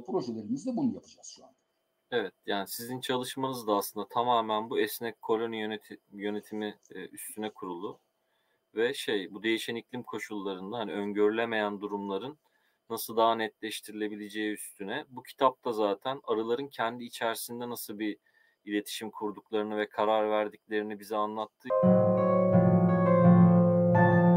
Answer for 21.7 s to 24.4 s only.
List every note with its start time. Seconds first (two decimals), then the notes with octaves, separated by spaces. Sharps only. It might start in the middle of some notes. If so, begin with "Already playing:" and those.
Already playing: C5 D#5
21.82 A2 F#3
22.17 C#5
22.52 A2 F3
22.89 C#5
23.06 C5
23.24 A2 F3
23.94 A2 F3 A5
24.12 A5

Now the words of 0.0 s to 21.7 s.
projelerimizde bunu yapacağız şu anda. Evet, yani sizin çalışmanız da aslında tamamen bu esnek koloni yöneti, yönetimi e, üstüne kurulu ve şey bu değişen iklim koşullarında hani öngörülemeyen durumların nasıl daha netleştirilebileceği üstüne. Bu kitapta zaten arıların kendi içerisinde nasıl bir iletişim kurduklarını ve karar verdiklerini bize anlattığı